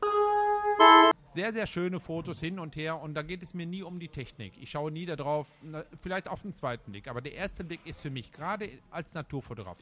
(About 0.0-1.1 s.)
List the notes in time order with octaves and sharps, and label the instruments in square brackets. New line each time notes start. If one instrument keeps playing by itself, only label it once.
[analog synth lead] G#4
[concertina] E4 A4 C6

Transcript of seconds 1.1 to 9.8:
Sehr, sehr schöne Fotos hin und her und da geht es mir nie um die Technik. Ich schaue nie darauf, vielleicht auf den zweiten Blick, aber der erste Blick ist für mich gerade als Naturfotograf.